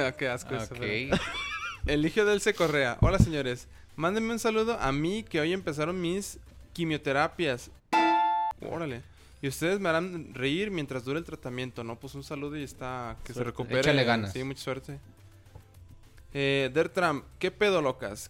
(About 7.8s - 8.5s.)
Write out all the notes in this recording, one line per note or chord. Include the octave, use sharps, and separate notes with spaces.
E4 F5 A5